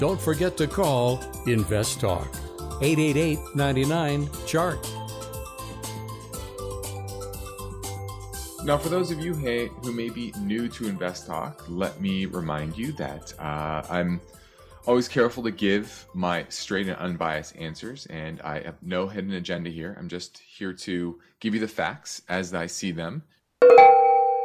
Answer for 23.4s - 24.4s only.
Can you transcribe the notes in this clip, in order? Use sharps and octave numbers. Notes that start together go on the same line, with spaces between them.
B4
A#4
G5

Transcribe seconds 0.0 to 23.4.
don't forget to call Invest Talk 888 99 Chart. Now, for those of you who may be new to Invest Talk, let me remind you that uh, I'm always careful to give my straight and unbiased answers, and I have no hidden agenda here. I'm just here to give you the facts as I see them